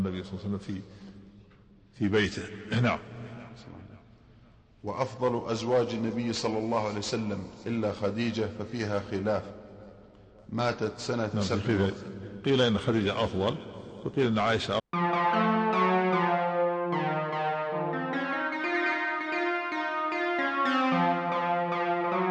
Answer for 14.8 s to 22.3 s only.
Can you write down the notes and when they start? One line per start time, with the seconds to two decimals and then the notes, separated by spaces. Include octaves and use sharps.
14.93 F3
15.13 F3
15.33 A3
15.73 F#3
16.12 F3
16.92 D#3
17.32 D#3
17.72 F3
17.93 C4
18.13 C#4
18.32 D#4
18.52 D#4
18.64 F4
18.74 D#4
18.86 F4
18.92 D#4
19.21 D#4
19.32 F4
19.72 D#4
20.12 F4
20.38 C#4
20.65 C4
20.92 F3
21.32 F3
21.72 F3
22.04 F3
22.12 F#3